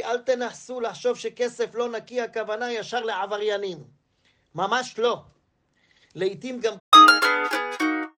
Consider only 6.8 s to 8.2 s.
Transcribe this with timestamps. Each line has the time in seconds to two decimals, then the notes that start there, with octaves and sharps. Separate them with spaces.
6.93 A#3 D#4 G#4 D#6
7.08 F6
7.22 B3 D4 G#4 F6
7.51 B3 D4 G#4
7.80 A#3 D#4 F#4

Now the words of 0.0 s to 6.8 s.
אל תנסו לחשוב שכסף לא נקי, הכוונה ישר לעבריינים. ממש לא. לעתים גם